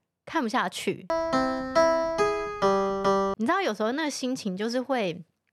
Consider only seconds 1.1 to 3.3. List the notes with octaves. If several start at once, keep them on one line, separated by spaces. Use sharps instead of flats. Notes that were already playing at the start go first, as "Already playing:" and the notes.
Already playing: E4
C4
E4
G#4
G3
G3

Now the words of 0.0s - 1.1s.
看不下去。